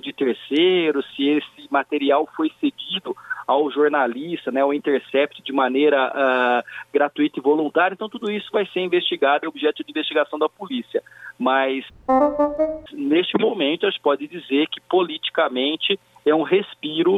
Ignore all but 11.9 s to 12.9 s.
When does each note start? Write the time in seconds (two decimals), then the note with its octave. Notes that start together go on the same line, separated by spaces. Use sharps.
12.08 C4
12.20 D4
12.39 D4
12.59 D#4